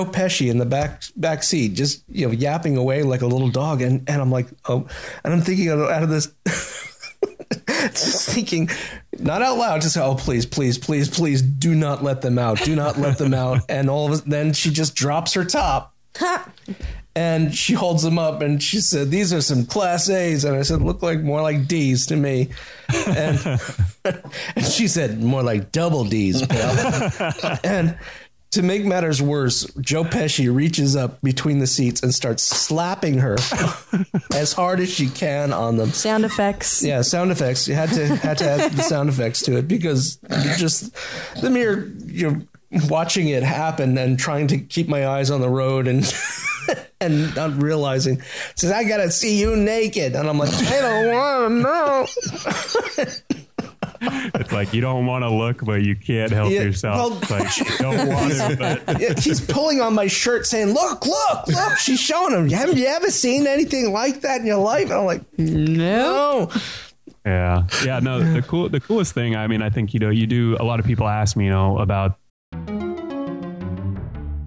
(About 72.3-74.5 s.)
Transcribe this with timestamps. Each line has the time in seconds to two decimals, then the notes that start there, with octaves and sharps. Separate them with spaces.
72.52 E2
72.67 G#3
72.80 F4
72.97 E4
73.10 C#4
73.27 F3
73.43 F3
73.61 F#2
73.77 G2
73.96 D#1
74.15 D2